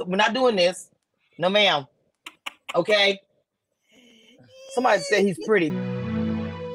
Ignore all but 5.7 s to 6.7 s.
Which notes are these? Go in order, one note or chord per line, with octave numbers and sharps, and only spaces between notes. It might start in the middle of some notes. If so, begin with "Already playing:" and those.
Already playing: B2 F#3 B4
F#2 E3 A3